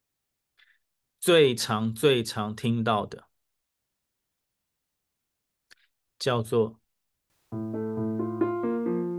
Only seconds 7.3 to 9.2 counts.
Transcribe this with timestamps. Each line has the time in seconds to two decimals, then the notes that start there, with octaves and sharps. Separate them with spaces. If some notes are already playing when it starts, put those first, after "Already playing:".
7.52 A2
7.74 A3
7.97 A2
8.19 F4
8.41 F4
8.63 A#3
8.86 F3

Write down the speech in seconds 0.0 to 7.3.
最常最常听到的叫做